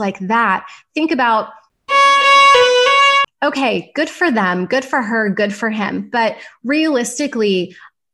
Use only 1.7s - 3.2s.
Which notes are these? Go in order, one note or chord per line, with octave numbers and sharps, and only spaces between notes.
C#5
C#5
B4
C#5